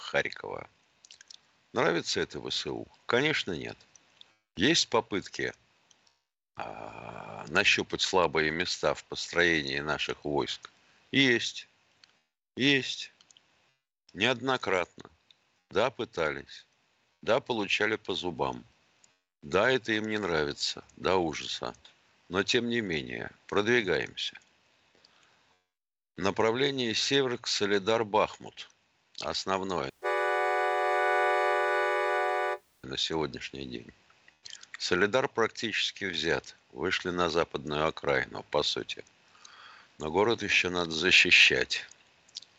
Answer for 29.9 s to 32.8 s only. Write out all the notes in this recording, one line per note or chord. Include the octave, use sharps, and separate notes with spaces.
F#4 G#4 B4 D5 F#5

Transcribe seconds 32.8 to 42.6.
на сегодняшний день. Солидар практически взят. Вышли на западную окраину, по сути. Но город еще надо защищать.